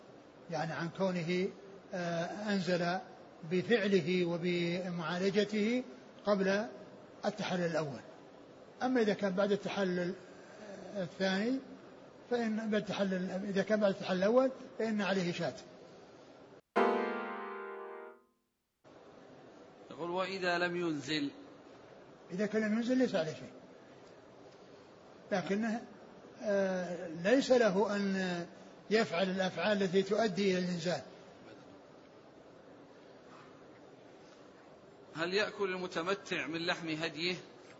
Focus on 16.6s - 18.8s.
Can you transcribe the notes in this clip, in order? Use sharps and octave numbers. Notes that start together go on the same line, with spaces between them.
G#3 A#3 B3 F4 G4 A4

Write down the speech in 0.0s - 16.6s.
يعني عن كونه آه، أنزل بفعله وبمعالجته قبل التحلل الأول. أما إذا كان بعد التحلل الثاني فإن بعد التحلل إذا كان بعد التحلل الأول فإن عليه شاة